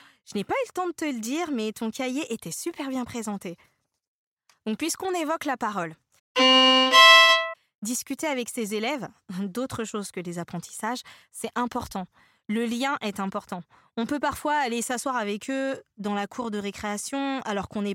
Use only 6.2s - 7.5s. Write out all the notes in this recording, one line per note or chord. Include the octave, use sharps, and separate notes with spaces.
C4
E5 C6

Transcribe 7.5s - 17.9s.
discuter avec ses élèves, d'autres choses que les apprentissages, c'est important. Le lien est important. On peut parfois aller s'asseoir avec eux dans la cour de récréation alors qu'on n'est